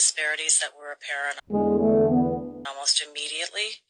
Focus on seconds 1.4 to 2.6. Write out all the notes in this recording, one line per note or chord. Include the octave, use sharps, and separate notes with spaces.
E2 D3 G#3
A3
B3